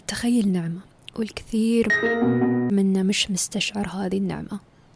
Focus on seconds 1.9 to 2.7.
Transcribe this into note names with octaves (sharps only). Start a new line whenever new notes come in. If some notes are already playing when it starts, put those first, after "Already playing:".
Already playing: A#6
A#3
B2
B2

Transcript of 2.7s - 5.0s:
منا مش مستشعر هذه النعمة.